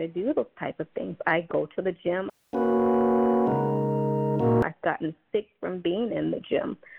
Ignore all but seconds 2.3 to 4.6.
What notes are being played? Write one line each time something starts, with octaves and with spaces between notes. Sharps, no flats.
A#3 C#4 F#4 B4
C#3 G#3 D#4 A#4
A#2 A#3 D#4 F#4 A#4